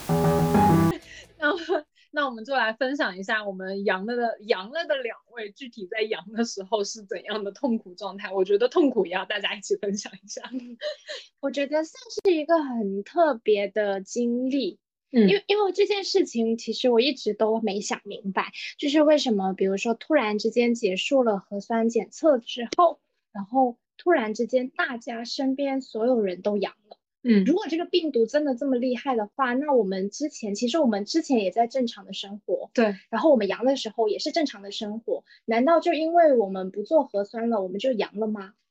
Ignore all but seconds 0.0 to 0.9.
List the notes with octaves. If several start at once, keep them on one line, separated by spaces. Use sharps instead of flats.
E2
E2
E2
G2 G#5
E3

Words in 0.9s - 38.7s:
那那我们就来分享一下我们阳了的阳了的两位具体在阳的时候是怎样的痛苦状态。我觉得痛苦也要大家一起分享一下。我觉得算是一个很特别的经历。嗯，因为因为这件事情，其实我一直都没想明白，就是为什么，比如说突然之间结束了核酸检测之后，然后突然之间大家身边所有人都阳了。嗯，如果这个病毒真的这么厉害的话，那我们之前其实我们之前也在正常的生活，对，然后我们阳的时候也是正常的生活，难道就因为我们不做核酸了，我们就阳了吗？